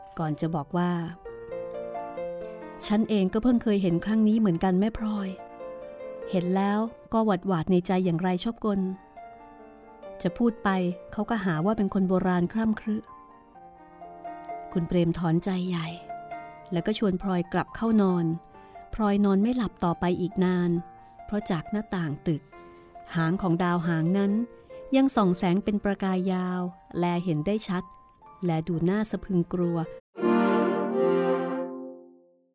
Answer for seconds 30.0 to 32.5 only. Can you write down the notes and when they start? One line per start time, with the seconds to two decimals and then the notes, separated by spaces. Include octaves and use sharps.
30.20 D#3 G3 A#3 D4 F4
30.93 F3 C4 G4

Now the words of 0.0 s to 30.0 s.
ก่อนจะบอกว่าฉันเองก็เพิ่งเคยเห็นครั้งนี้เหมือนกันแม่พลอยเห็นแล้วก็หวัดหวาดในใจอย่างไรชอบกลจะพูดไปเขาก็หาว่าเป็นคนโบราณคร่ำครึคุณเปรมถอนใจใหญ่แล้วก็ชวนพลอยกลับเข้านอนพลอยนอนไม่หลับต่อไปอีกนานเพราะจากหน้าต่างตึกหางของดาวหางนั้นยังส่องแสงเป็นประกายยาวแลเห็นได้ชัดและดูหน้าสะพึงกลัว